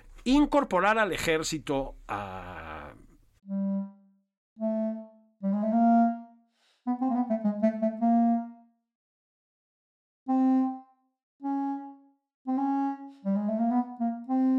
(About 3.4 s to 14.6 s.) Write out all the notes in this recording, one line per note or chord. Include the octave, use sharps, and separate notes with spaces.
G3
A3
G3
G#3
A3
A#3
B3
C4
A#3
B3
A3
G#3
A3
A3
A#3
C4
C#4
C4
C#4
G3
G#3
A3
A#3
B3
A#3
C4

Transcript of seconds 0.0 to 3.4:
incorporar al ejército a